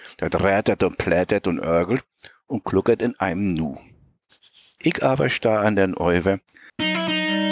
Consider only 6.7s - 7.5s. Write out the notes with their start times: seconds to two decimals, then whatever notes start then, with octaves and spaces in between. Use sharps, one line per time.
6.80 F#3 D#4
6.95 E4
7.08 D#4
7.27 G3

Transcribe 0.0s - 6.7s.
dat rätert und plätert und örgelt und kluckert in einem Nu. Ich aber starr an den Euver